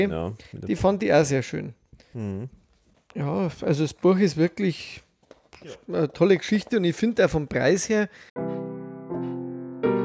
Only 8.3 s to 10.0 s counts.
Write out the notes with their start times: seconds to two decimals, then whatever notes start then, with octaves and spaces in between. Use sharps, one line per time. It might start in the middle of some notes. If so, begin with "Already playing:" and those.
8.36 C3 E3 G3 B4
9.10 C3 F3
9.83 B2 G3 A#4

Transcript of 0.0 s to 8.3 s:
Schön, ja. Die fand ich auch sehr schön. Mhm. Ja, also das Buch ist wirklich. Eine tolle Geschichte und ich finde auch vom Preis her,